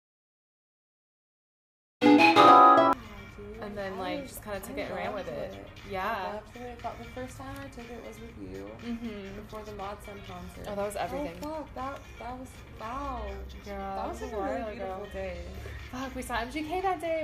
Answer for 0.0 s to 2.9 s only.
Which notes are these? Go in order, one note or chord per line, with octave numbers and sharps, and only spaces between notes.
B3 D4 G#4
E4 G#5
D3 E3 F3 D4 G4 G#4 D#6
C#4 E4 F#5
E5